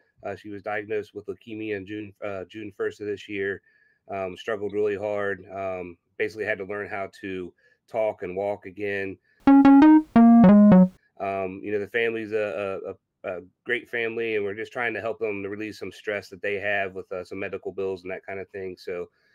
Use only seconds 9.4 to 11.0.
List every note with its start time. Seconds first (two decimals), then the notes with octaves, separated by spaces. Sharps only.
9.47 C#4
9.65 C#4
9.82 D#4
10.16 A#3
10.44 F#3
10.49 G#3
10.72 F#3